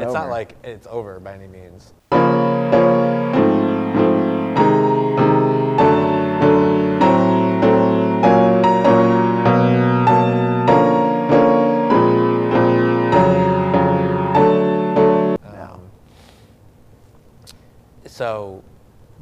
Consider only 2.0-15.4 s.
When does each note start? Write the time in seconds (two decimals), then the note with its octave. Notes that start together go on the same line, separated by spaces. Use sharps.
2.12 C#3 F3 A#3 C#4 B5
2.72 C#3 F3 A#3 C#4
3.33 G#2 F3 A3 C4
3.95 G#2 F3 A3 C4
4.56 C3 D#3 G#3 A#5
5.17 C3 D#3 G#3
5.78 F#2 D3 F#3 A3 A5
6.40 F#2 D3 F#3 A3
7.00 A2 F#3 A3 C4 A#5
7.62 A2 F#3 A3 C4
8.23 A#2 F#3 A#3 C#4 G#5
8.64 A#5
8.84 A#2 F#3 A#3 C#4 A#5
9.45 B2 F#3 A#3
10.07 B2 F#3 A#3 A5
10.68 D3 F3 A#3 C#4 A#5
11.29 D3 F3 A#3 C#4
11.90 A#2 F3 G#3 C4 B5
12.51 A#2 F3 G#3 C4
13.12 F2 C#3 F#3 A#5
13.73 F2 C#3 F#3
14.35 D3 F#3 A3 A5
14.96 D3 F#3 A3